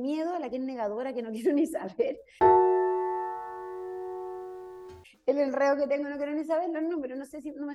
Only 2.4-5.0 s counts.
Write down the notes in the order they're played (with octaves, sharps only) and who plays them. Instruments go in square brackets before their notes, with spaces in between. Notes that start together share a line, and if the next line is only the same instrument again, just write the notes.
[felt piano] F#4 A#4 E5 A5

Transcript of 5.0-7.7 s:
el enredo que tengo no quiero ni saber los números, no sé si no me